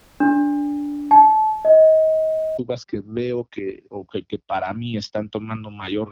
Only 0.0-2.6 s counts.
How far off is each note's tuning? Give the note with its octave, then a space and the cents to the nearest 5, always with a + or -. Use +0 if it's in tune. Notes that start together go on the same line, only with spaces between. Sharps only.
D4 -15
A5 -25
D#5 +25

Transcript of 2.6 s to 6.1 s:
uvas que veo que, o que, para mí están tomando mayor